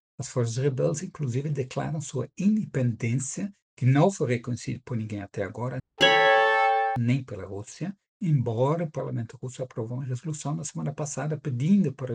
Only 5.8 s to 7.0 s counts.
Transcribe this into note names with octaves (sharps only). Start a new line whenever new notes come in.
A4 C#5 G5 B5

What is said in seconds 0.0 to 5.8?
As forças rebeldes, inclusive, declaram sua independência, que não foi reconhecido por ninguém até agora,